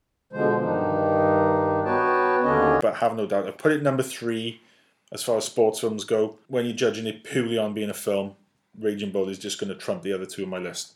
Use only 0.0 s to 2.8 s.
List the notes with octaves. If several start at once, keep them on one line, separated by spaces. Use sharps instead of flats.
B2 D3 F3 G#3 C5
G2 D#3 D4 D#4
B3 F#4 B4 C#5 G5 A5
D#2 D3 C#4 D4 C#5 D#5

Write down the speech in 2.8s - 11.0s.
But have no doubt, I put it number three as far as sports films go. When you're judging it purely on being a film, Raging Bull is just going to trump the other two on my list.